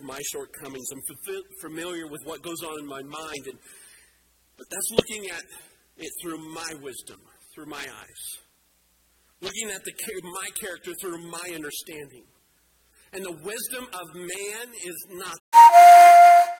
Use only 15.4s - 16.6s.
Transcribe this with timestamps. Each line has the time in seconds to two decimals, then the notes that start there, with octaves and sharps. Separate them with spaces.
15.54 A#5
15.72 F5